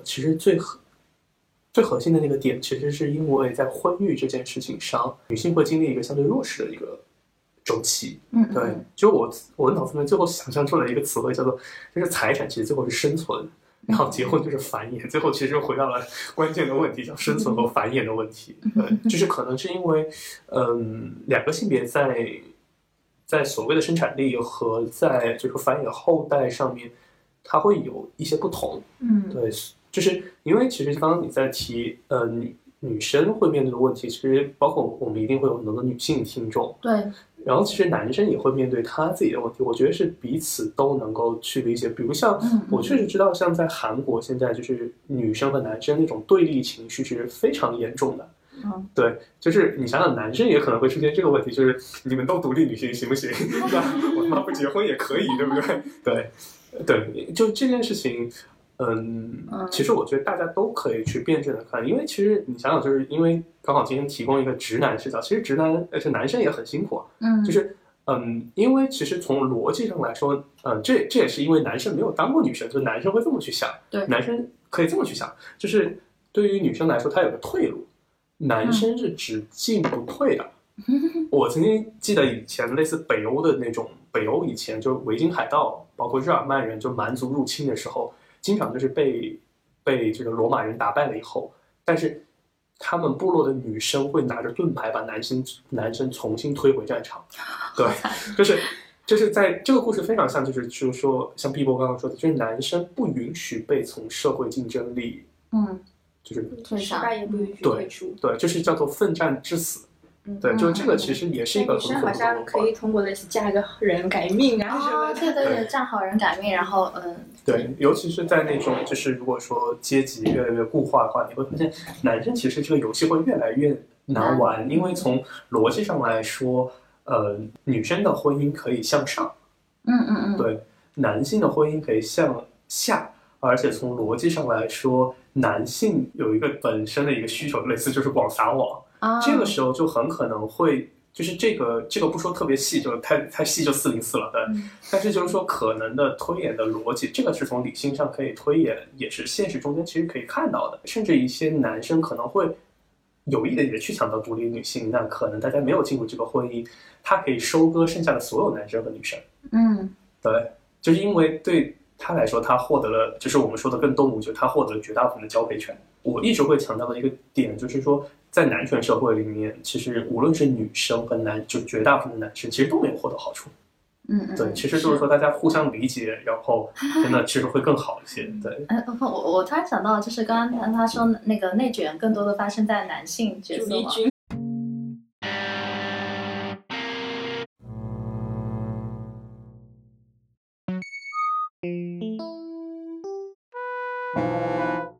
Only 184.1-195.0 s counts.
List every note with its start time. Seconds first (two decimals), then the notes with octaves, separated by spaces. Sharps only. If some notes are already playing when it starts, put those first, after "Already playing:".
184.30 C#3 A#3
185.23 G#2 G3
186.71 C3 A#3
187.62 B1 A2
190.68 F#3
190.82 C#7
191.13 D#6
191.63 F3
192.01 A3
192.19 E4
193.04 G4
193.55 B4
194.16 B1 E3 F3
194.58 B4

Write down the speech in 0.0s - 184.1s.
其实最核最核心的那个点，其实是因为在婚育这件事情上，女性会经历一个相对弱势的一个周期。嗯嗯对，就我我脑子里面最后想象出来一个词汇叫做，就是财产其实最后是生存，然后结婚就是繁衍，最后其实又回到了关键的问题，叫生存和繁衍的问题。对，就是可能是因为，嗯，两个性别在在所谓的生产力和在就是繁衍后代上面，它会有一些不同。嗯对，就是因为其实刚刚你在提，呃，女女生会面对的问题，其实包括我们一定会有很多的女性听众，对，然后其实男生也会面对他自己的问题，我觉得是彼此都能够去理解。比如像我确实知道，像在韩国现在就是女生和男生那种对立情绪是非常严重的。嗯对，就是你想想，男生也可能会出现这个问题，就是你们都独立女性行不行？那我他妈不结婚也可以，对不对？对，对，就这件事情，嗯嗯，其实我觉得大家都可以去辩证的看，因为其实你想想，就是因为刚好今天提供一个直男视角，其实直男而且男生也很辛苦啊，嗯。就是嗯，因为其实从逻辑上来说，嗯，这这也是因为男生没有当过女生，就男生会这么去想，对。男生可以这么去想，就是对于女生来说，她有个退路，男生是只进不退的，我曾经记得以前类似北欧的那种，北欧以前就维京海盗，包括日耳曼人，就蛮族入侵的时候，经常就是被被这个罗马人打败了以后，但是他们部落的女生会拿着盾牌把男生男生重新推回战场，对，就是就是在这个故事非常像，就是就是说像碧波刚刚说的，就是男生不允许被从社会竞争力，嗯，就是失败也不允许对退出。对，就是叫做奋战至死，嗯对，就这个嗯。其实也是一个女生好很恐怖的文化像可以通过类似嫁个人改命啊什么哦，的。对对对，嫁好人改命，然后嗯，对，尤其是在那种就是如果说阶级越来越固化的话，你会发现男生其实这个游戏会越来越难玩，因为从逻辑上来说，呃，女生的婚姻可以向上，嗯嗯嗯，对，男性的婚姻可以向下，而且从逻辑上来说，男性有一个本身的一个需求，类似就是广撒网，啊，这个时候就很可能会。就是这个，这个不说特别细，就太太细就四零四了，对。嗯但是就是说，可能的推演的逻辑，这个是从理性上可以推演，也是现实中间其实可以看到的。甚至一些男生可能会有意的也去想到独立女性，那可能大家没有进入这个婚姻，他可以收割剩下的所有男生和女生。嗯对，就是因为对他来说，他获得了，就是我们说的更动物，就是他获得了绝大部分的交配权。我一直会强调的一个点，就是说，在男权社会里面，其实无论是女生和男，就绝大部分的男生，其实都没有获得好处。嗯嗯，对，其实就是说大家互相理解，然后真的其实会更好一些。对，嗯，我我我突然想到，就是刚刚他说那个内卷更多的发生在男性角色嘛，